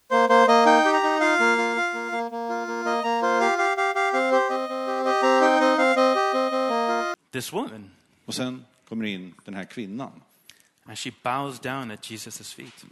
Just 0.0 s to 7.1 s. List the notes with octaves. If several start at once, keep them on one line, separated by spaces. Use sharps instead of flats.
A#3 C5
A#3 C5
A#3 D#5
D#4 G5
G4
A#5
D#4
F4 F5
A#3
F4
F4
A#3
A#3
A#3
F4
A#3
A#3 D#5
A#3 A#5
F4 C5
G4 F5
G4 F5
G4 F5
G4 F5
C4 F5
G4 C5
C4 D#5
C4
G4
G4 D#5
C4 A#5
D#4 G5
C4 D#5
C4 F5
C4 D#5
G4
C4
C4
A#3
F4